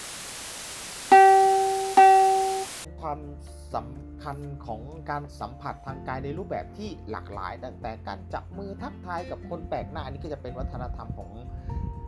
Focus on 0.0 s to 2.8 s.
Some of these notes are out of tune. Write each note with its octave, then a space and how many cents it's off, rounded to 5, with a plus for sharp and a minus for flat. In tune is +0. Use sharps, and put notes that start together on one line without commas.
G4 -25
G4 -35